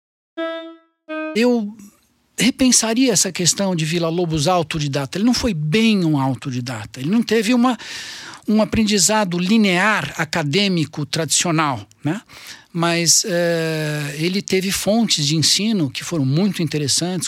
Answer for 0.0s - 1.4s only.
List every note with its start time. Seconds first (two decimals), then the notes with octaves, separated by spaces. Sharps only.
0.38 E4
1.09 D#4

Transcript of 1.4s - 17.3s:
eu repensaria essa questão de Vila Lobos autodidata. Ele não foi bem um autodidata, ele não teve uma, um aprendizado linear acadêmico tradicional, né? Mas é, ele teve fontes de ensino que foram muito interessantes,